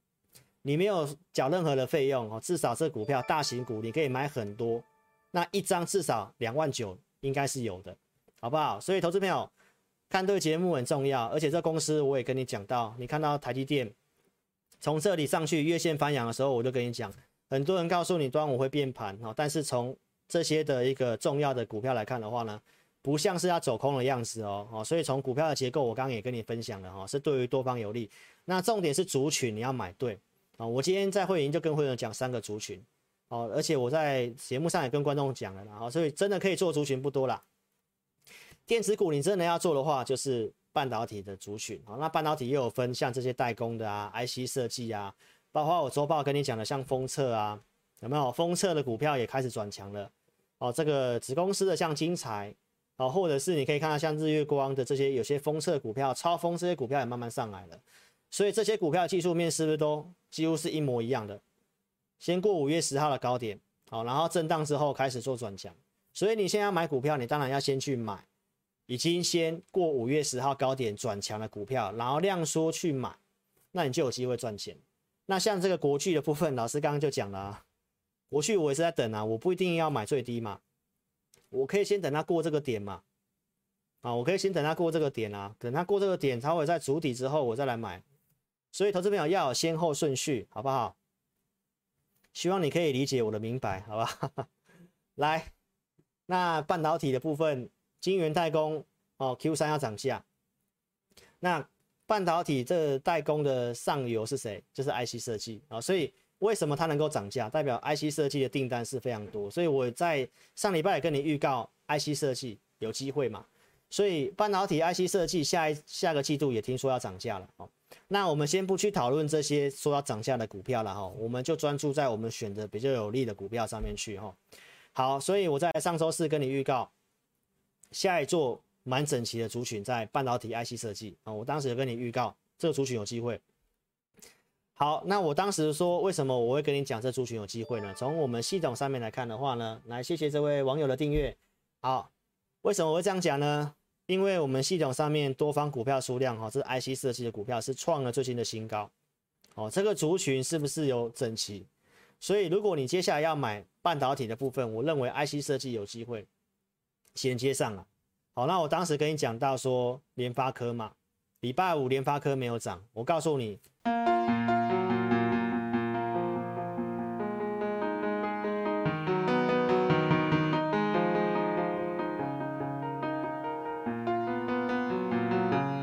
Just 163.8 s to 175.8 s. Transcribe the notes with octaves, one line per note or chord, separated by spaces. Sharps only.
A#3
F4
A#2
F4
F#3
A#2
A#2
A#2
A#2
A#2
A#3
F3
A#2
F3
A#2
A#2
G#3
G#3
G#3
D#4
G#3
G#4
G#3
D#4
D#3
F#3
B3
B3
F#3
D#3
D#3
D#3
D#4
G#3
F3
G#3
D#4
F3
F3
D#4
C#3
D#4
C#3
A#4
D#4
D#4
A#4
A#4
A#2
F4
B3
B3
B3
F#3
A#2
F#3
C#3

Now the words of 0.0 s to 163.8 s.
你没有缴任何的费用哦，至少这股票大型股你可以买很多，那一张至少两万九应该是有的，好不好？所以投资朋友看对节目很重要，而且这公司我也跟你讲到，你看到台积电从这里上去月线翻扬的时候，我就跟你讲。很多人告诉你端午会变盘哦，但是从这些的一个重要的股票来看的话呢，不像是要走空的样子哦哦，所以从股票的结构，我刚刚也跟你分享了哈，是对于多方有利。那重点是族群你要买对啊，我今天在会员就跟会员讲三个族群哦，而且我在节目上也跟观众讲了啦，所以真的可以做族群不多啦。电子股你真的要做的话，就是半导体的族群啊，那半导体又有分像这些代工的啊，IC 设计啊。包括我周报跟你讲的，像封测啊，有没有封测的股票也开始转强了？哦，这个子公司的像精材，哦，或者是你可以看到像日月光的这些有些封测股票，超封这些股票也慢慢上来了。所以这些股票技术面是不是都几乎是一模一样的？先过五月十号的高点，好，然后震荡之后开始做转强。所以你现在要买股票，你当然要先去买已经先过五月十号高点转强的股票，然后量缩去买，那你就有机会赚钱。那像这个国巨的部分，老师刚刚就讲了啊，国巨我也是在等啊，我不一定要买最低嘛，我可以先等它过这个点嘛，啊，我可以先等它过这个点啊，等它过这个点，它会在主底之后我再来买，所以投资朋友要有先后顺序，好不好？希望你可以理解我的明白，好吧？来，那半导体的部分，晶圆代工 哦，Q3 要涨价，那。半导体这代工的上游是谁？就是 IC 设计啊，所以为什么它能够涨价？代表 IC 设计的订单是非常多，所以我在上礼拜也跟你预告 IC 设计有机会嘛，所以半导体 IC 设计下一下个季度也听说要涨价了哦。那我们先不去讨论这些说要涨价的股票了哈，我们就专注在我们选择比较有利的股票上面去哈。好，所以我在上周四跟你预告下一座。蛮整齐的族群在半导体 IC 设计啊，我当时有跟你预告这个族群有机会。好，那我当时说为什么我会跟你讲这族群有机会呢？从我们系统上面来看的话呢，来谢谢这位网友的订阅。好，为什么我会这样讲呢？因为我们系统上面多方股票数量哈，这 IC 设计的股票是创了最新的新高。哦，这个族群是不是有整齐？所以如果你接下来要买半导体的部分，我认为 IC 设计有机会 衔接上了。好，那我当时跟你讲到说联发科嘛，礼拜五联发科没有涨，我告诉你，